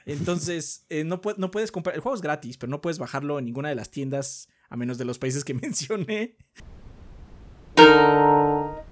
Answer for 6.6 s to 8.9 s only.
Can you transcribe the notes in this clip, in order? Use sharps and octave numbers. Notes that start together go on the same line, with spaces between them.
D3 D#4 A#4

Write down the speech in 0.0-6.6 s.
Entonces, eh, no, pu- no puedes comprar. El juego es gratis, pero no puedes bajarlo en ninguna de las tiendas, a menos de los países que mencioné.